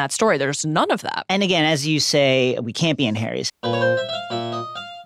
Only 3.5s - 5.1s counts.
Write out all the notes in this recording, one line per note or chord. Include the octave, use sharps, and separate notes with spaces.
A#2 B4
C#5
C5
E5
E5
F5
A#2 E5
D#5
F5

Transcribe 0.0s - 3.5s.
that story. There's none of that. And again, as you say, we can't be in Harry's